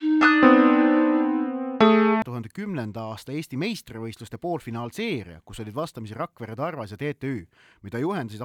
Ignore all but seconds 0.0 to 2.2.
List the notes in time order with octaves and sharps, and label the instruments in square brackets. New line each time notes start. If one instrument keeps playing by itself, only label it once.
[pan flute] D#4
[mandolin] D4 D#6 F#6
[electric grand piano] B3 C4
[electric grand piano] A3 [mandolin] G#4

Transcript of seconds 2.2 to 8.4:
tuhande kümnenda aasta Eesti meistrivõistluste poolfinaalseeria, kus olid vastamisi Rakvere, Tarvas ja TTÜ, mida juhendasid